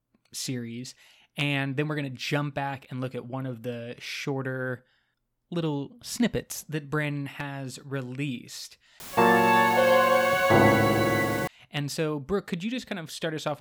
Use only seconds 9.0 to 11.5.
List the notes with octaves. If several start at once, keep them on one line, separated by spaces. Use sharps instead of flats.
A#2 F#3 A#3 C#5 F#5 A5
C5
G#1 C#2 A2 B6